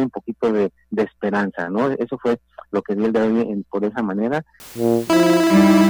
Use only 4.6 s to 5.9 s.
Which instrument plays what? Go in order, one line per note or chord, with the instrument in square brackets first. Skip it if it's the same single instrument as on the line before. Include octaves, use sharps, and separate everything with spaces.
[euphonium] A#2
[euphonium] F3 [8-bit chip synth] E4
[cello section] G3 [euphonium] D#4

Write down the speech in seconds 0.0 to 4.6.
un poquito de, esperanza, ¿no? Eso fue lo que di el de hoy por esa manera